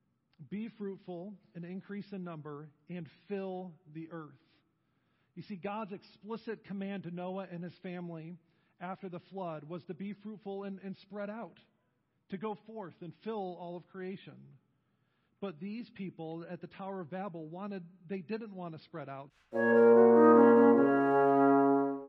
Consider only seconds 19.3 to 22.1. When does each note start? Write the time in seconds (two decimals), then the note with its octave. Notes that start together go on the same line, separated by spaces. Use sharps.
19.53 A#2 C#5
19.74 A#4
19.95 F#4
20.14 D#4
20.35 C#4
20.55 C#4
20.75 C#3 C#4